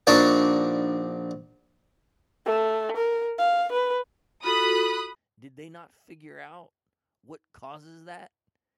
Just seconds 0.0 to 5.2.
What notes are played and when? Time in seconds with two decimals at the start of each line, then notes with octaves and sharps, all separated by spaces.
0.07 A#1 D4 D#4 F#4 D5
2.46 A3
2.97 A#4
3.39 F5
3.72 B4
4.44 F4 F#4 A4 B5 D#6 F#6